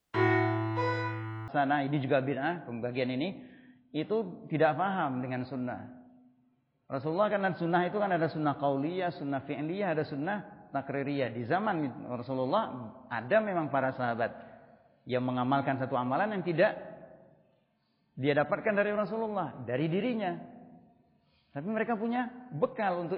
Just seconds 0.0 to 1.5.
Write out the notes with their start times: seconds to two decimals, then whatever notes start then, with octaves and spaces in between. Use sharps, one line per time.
0.14 A2 F#4
0.77 B4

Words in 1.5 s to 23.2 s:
hasanah, ini juga bid'ah, pembagian ini, itu tidak paham dengan sunnah. Rasulullah kan sunnah itu kan ada sunnah qauliyah, sunnah fi'liyah, ada sunnah takririyah. Di zaman Rasulullah ada memang para sahabat yang mengamalkan satu amalan yang tidak dia dapatkan dari Rasulullah, dari dirinya. Tapi mereka punya bekal untuk